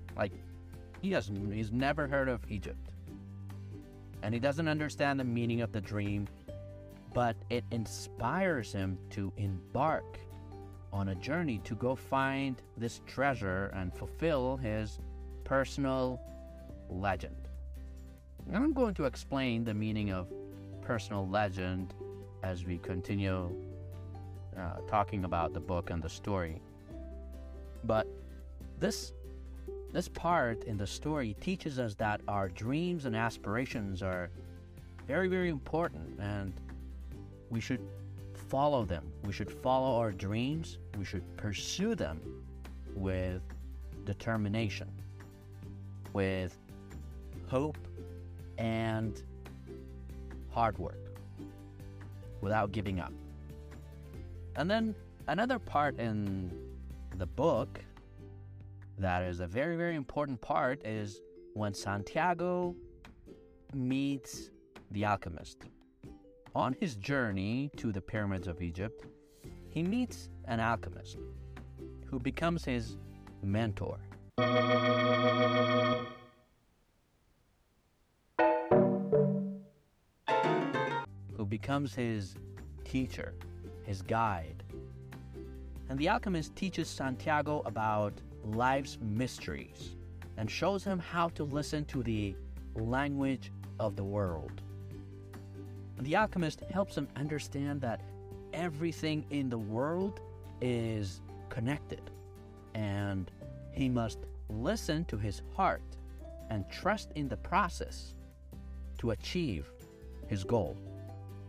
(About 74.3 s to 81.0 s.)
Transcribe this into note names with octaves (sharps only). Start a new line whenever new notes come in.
A#2 B3 D#5 C#6
E4 B4 D#5 F#5 A5
B2 D#3 G3 G#3 B3
D3 G3
A4 A#4 C5 E5 A5
D#3 E3 A3 F4 F#4 A#4
C#4
C#3 A4 C5
G#4 A#4